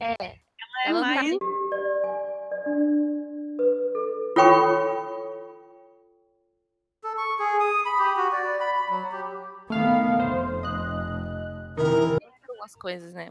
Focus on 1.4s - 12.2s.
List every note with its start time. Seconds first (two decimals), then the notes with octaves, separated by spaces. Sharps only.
1.41 G4
1.72 D5
2.04 G#5
2.51 D5
2.66 D4
3.59 B4
3.95 A4
4.36 F4 A4 C#5 G5 B5 C#6
7.04 A4
7.18 C#6
7.39 G#4
7.60 D#6
7.85 B5
7.99 G4
8.17 F#4
8.33 D5
8.60 B5
8.75 B5
8.89 F#3
9.12 G4
9.70 D#3 A3 B3 F5
10.20 F1 C5
10.63 D#5 F#6
11.77 C3 D#3 E3 E4 A#4